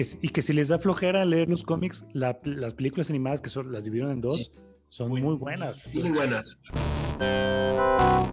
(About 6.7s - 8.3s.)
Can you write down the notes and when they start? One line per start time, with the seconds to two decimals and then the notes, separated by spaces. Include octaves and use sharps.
6.74 D#1 D2
7.20 G2 C3 G6
7.77 C4 B4
7.99 C2 G2 F#4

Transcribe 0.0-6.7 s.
que, si- y que si les da flojera leer los cómics, la- las películas animadas que son, las dividieron en dos, son muy buenas. Buenísimas. Muy buenas.